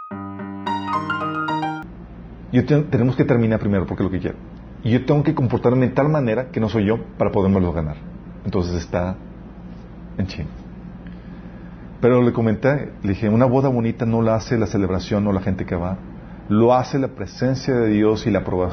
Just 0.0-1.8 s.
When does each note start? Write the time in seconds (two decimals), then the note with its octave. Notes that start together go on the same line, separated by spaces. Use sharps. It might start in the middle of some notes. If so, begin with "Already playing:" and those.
Already playing: D#6
0.11 G2
0.39 G2
0.66 G2 A#5
0.88 D#6
0.93 D#3 C6
1.10 F6
1.21 D#3 D#6
1.35 D#6
1.48 D#3 A#5
1.62 G5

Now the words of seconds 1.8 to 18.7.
yo tenemos que terminar primero, porque es lo que quiero. Y yo tengo que comportarme de tal manera que no soy yo para poderlo ganar. Entonces está en chino. Pero le comenté, le dije, una boda bonita no la hace la celebración o la gente que va, lo hace la presencia de Dios y la,